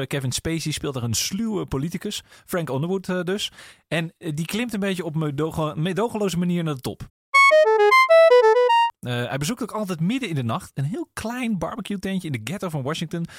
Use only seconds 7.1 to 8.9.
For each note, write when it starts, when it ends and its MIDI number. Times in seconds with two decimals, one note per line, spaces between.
7.34 7.49 85
7.51 7.63 75
7.65 7.75 69
7.78 7.87 68
7.91 8.03 84
8.10 8.30 76
8.31 8.41 71
8.43 8.53 69
8.55 8.67 71
8.69 8.85 82